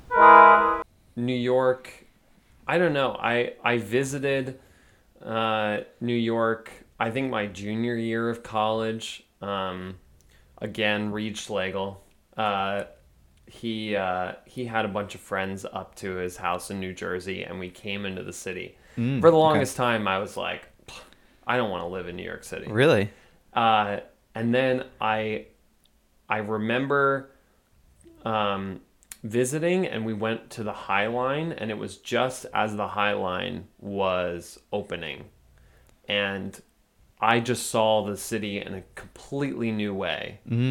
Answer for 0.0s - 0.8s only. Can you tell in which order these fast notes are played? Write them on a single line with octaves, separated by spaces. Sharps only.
B4 A#4 G#3 E4 G#4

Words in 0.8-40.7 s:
New York, I don't know. I I visited uh, New York. I think my junior year of college. Um, again, Reed Schlegel. Uh, he uh, he had a bunch of friends up to his house in New Jersey, and we came into the city. Mm, For the okay. longest time, I was like, I don't want to live in New York City. really, Uh, and then I, I remember um, visiting, and we went to the High Line, and it was just as the High Line was opening, and I just saw the city in a completely new way, Mm.